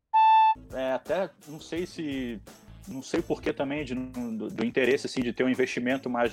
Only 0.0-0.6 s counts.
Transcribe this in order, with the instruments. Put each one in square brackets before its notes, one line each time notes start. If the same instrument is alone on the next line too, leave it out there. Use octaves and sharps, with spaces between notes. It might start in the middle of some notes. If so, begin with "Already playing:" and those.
[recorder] A5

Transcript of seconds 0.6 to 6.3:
é, até não sei se. Não sei por que também de, do, do interesse assim, de ter um investimento mais